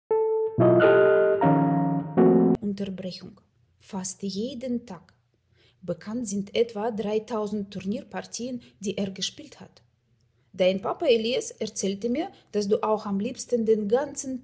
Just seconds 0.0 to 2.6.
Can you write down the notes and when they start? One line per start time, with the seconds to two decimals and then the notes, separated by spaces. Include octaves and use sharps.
0.11 A4
0.58 B2 F#3 E4 F4 D#5
0.80 G4 A4 D#5 F6 F#6
1.41 D#3 F3 C#4 F5 A#5
2.17 F3 A3 A#3 C4 F#4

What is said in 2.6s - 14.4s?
Unterbrechung, fast jeden Tag. Bekannt sind etwa 3000 Turnierpartien, die er gespielt hat. Dein Papa Elias erzählte mir, dass du auch am liebsten den ganzen